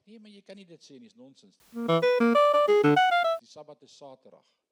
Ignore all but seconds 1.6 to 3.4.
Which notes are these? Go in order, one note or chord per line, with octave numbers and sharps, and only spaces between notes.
A#3
E3
B4
A#3
D5
D5
G#4
D3
F#5
F5
E5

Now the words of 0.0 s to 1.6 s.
Nee, maar jy kan nie dit sê nie, is nonsens.